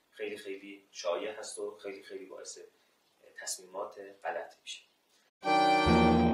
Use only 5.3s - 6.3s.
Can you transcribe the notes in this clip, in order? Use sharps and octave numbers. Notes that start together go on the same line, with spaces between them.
D#3 F#3 D4 G5
E2 F3 A#3